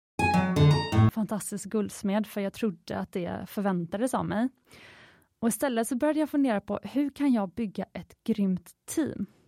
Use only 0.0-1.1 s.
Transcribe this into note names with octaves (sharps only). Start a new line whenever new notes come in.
G#5
F#3
D3
A#5
A2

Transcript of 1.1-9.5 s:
fantastisk guldsmed, för jag trodde att det förväntades av mig. Och istället så började jag fundera på hur kan jag bygga ett grymt team?